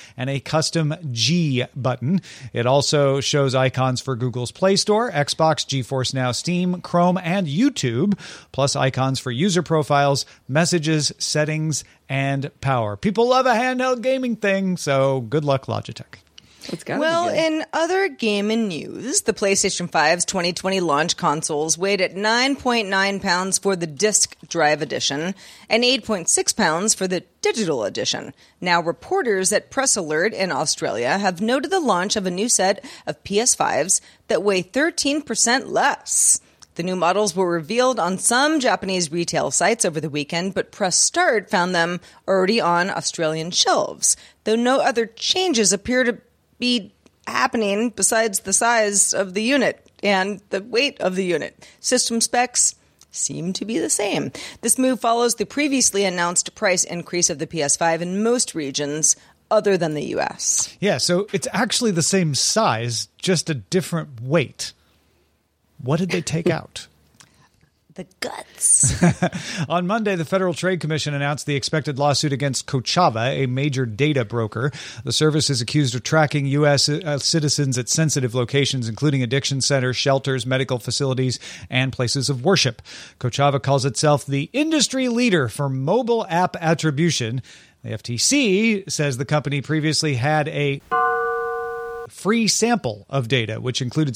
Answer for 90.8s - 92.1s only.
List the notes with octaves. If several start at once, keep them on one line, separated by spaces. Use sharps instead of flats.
A#4 F#5 C6 D6 F#6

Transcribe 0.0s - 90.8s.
and a custom G button. It also shows icons for Google's Play Store, Xbox, GeForce Now, Steam, Chrome, and YouTube, plus icons for user profiles, messages, settings, and power. People love a handheld gaming thing, so good luck, Logitech. Well, in other gaming news, the PlayStation 5's 2020 launch consoles weighed at 9.9 pounds for the disc drive edition and 8.6 pounds for the digital edition. Now, reporters at Press Alert in Australia have noted the launch of a new set of PS5s that weigh 13% less. The new models were revealed on some Japanese retail sites over the weekend, but Press Start found them already on Australian shelves, though no other changes appear to be happening besides the size of the unit and the weight of the unit. System specs seem to be the same. This move follows the previously announced price increase of the PS5 in most regions other than the US. Yeah, so it's actually the same size, just a different weight. What did they take out? The guts. On Monday, the Federal Trade Commission announced the expected lawsuit against Kochava, a major data broker. The service is accused of tracking U.S. uh, citizens at sensitive locations, including addiction centers, shelters, medical facilities, and places of worship. Kochava calls itself the industry leader for mobile app attribution. The FTC says the company previously had a